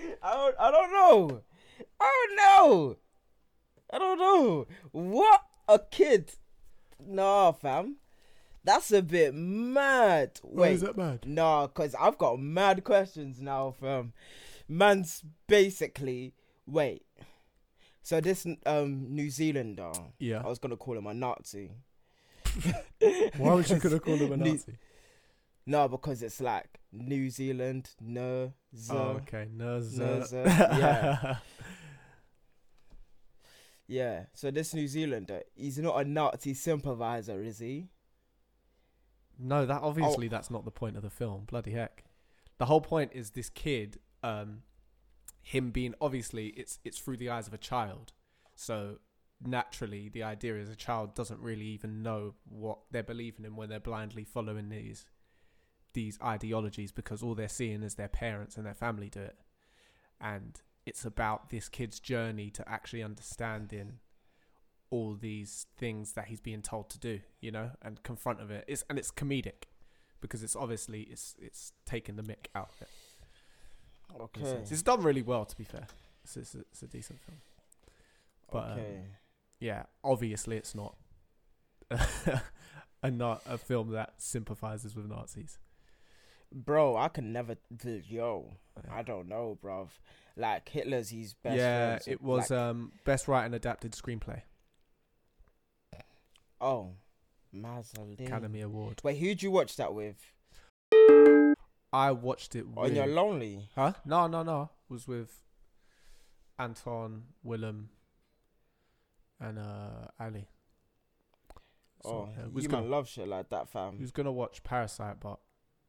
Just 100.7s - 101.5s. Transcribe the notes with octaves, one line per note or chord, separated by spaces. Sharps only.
A4
D4
D4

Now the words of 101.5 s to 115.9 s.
I watched it. On with, your lonely. Huh? No, no, no. It was with Anton, Willem, and uh, Ali. So, Oh, yeah, was you gonna, love shit like that, fam. was gonna watch Parasite, but